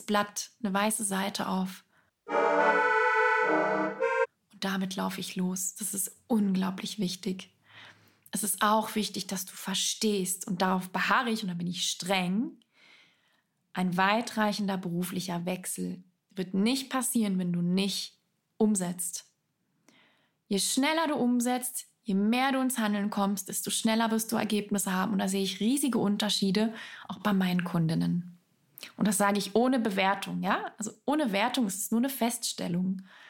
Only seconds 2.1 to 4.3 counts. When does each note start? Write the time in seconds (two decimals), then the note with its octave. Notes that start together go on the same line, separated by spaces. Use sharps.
2.29 F#3 A3 D4 G#4 A#4
2.58 A4 B4
3.43 E3 G3 A#3 D#4
4.00 A#4 C5